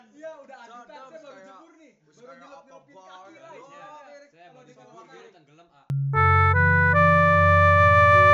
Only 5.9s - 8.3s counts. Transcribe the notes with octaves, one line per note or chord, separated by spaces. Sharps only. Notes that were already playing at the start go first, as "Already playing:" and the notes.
Already playing: C#3
F#2 A4
E3 B4
E3 D5
F#2
A2
F#4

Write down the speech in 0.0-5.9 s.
Iya udah adukan, saya baru jemur nih. Baru nyelupin banget. kaki lah istilahnya. Erik, Saya Kalau baru kamar dia tenggelam ah.